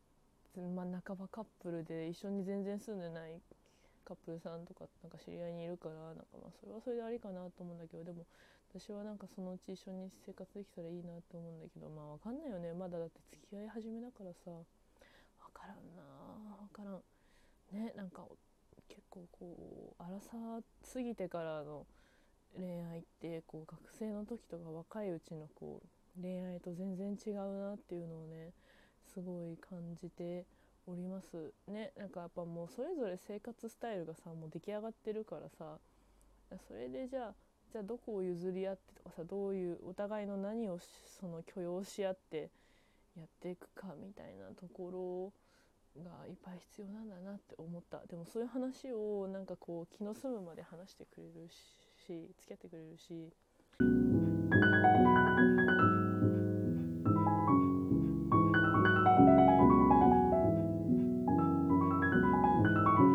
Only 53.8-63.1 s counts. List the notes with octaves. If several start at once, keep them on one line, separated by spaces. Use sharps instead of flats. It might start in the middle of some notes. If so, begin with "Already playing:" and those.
Already playing: C#2 B2 F#3 F#6
G#2 E3
G#2 F#3 G#6
F#6
G#6
F#5
E2 B2 F#3 F#5
B5
F#6
F#6
E2 B2 F#3 G#6
G#6
F#6
G#2 F#3 E6
G#2 F#3
E2 E3
G#2 E3 E6
B5
G#5
B5
F#2 C#3 F#3 C#6
C#2 C#3 E3
G#2 E3 C#6
F#6
E6
G#2 F#3 C#6
F#6
E6
F#5
C#2 C#3 F#3 F#5
E5
F#5
G#5
C#2 B2 F#3 B5
C#6
B5
G#5
E2 B2 F#3 F#5
G#5
E5
G#2 E3
E2 B2 F#3
F#2 C#3 E3 G#5
E6
F#2 E3 B5
C#6
E6
G#6
C#2 B2 F#3 F#6
B5
G#5
G#5
G#2 E3
F#6
E6
C#6
C#3 F#3 B5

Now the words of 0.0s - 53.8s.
まあ、半ばカップルで一緒に全然住んでないカップルさんとかなんか知り合いにいるからなんかまあそれはそれでありかなと思うんだけどでも私はなんかそのうち一緒に生活できたらいいなと思うんだけどまあ分かんないよね。まだだって付き合い始めだからさ。分からんな。分からん。ねなんか結構こう荒さ過ぎてからの恋愛ってこう学生の時とか若いうちのこう恋愛と全然違うなっていうのをねすごい感じております。ねなんかやっぱもうそれぞれ生活スタイルがさもう出来上がってるからさそれでじゃあじゃあどこを譲り合ってとかさどういうお互いの何をその許容し合ってやっていくかみたいなところがいっぱい必要なんだなって思った。でもそういう話をなんかこう気の済むまで話してくれるし付き合ってくれるし